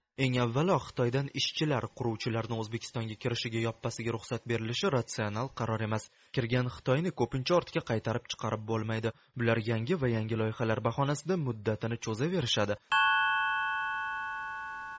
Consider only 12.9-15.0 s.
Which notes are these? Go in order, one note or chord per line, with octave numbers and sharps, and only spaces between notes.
A5 C#6 F#6 G#6 E7 G7